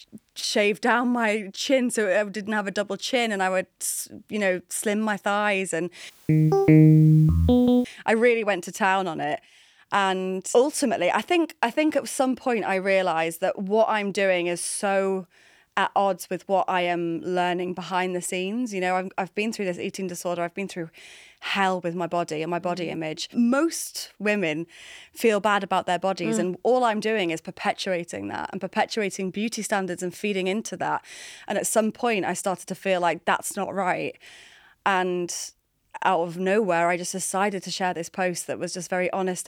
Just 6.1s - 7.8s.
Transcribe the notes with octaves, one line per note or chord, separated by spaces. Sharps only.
D#3
G4
D#3
E2
B3
B3